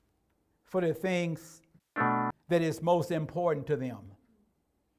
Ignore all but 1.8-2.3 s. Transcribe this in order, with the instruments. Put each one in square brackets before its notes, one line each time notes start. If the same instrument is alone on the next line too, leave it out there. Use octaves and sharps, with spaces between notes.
[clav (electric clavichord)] B2 A3 D4